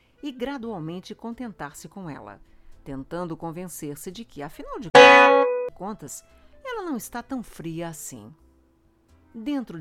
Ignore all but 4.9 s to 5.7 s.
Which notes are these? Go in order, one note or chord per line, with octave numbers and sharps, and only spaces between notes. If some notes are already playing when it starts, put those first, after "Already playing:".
B3 C#4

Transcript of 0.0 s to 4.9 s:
e gradualmente contentar-se com ela, tentando convencer-se de que, afinal de